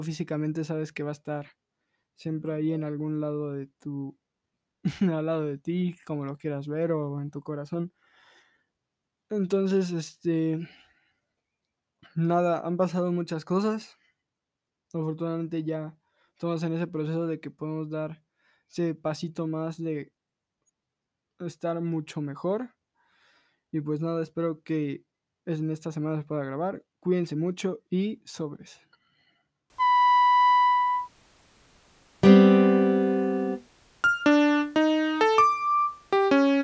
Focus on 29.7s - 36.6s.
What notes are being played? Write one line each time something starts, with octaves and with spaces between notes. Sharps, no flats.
B5
G3 B3 C4
F6
D4
D#4
A4
D6
G4
C#4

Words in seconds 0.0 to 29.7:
físicamente, sabes que va a estar siempre ahí en algún lado de tu, al lado de ti, como lo quieras ver o en tu corazón. Entonces, este, nada, han pasado muchas cosas. Afortunadamente ya estamos en ese proceso de que podemos dar ese pasito más de estar mucho mejor. Y pues nada, espero que en esta semana se pueda grabar. Cuídense mucho y sobres.